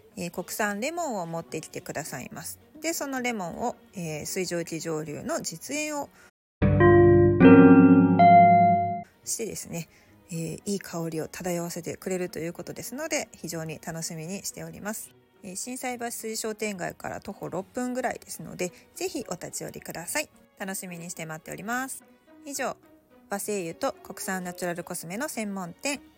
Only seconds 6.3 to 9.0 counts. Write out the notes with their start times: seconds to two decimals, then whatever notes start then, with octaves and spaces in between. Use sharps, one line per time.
6.62 B1 G2 D3
6.80 F4
7.40 G#2 F3 F#3 C4 C#4 A#4
8.19 F5